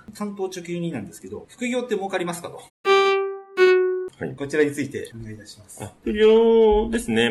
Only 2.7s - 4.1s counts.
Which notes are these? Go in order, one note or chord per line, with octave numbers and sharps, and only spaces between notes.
G4
F#4